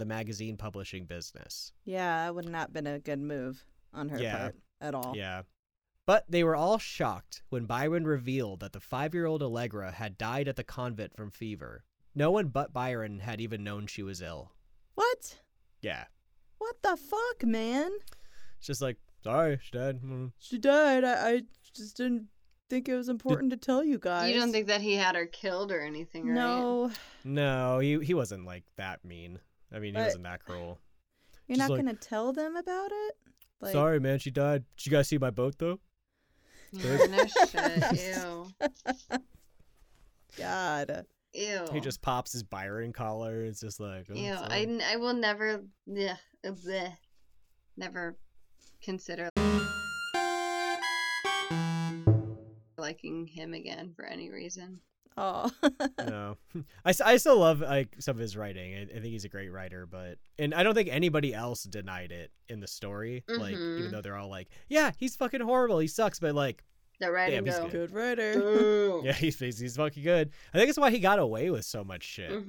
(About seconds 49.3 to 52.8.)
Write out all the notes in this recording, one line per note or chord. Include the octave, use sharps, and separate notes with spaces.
D#2 G3 G#3
F6
F4 G5
B5 G#6 C7
G4 C#6 G6
E3
A2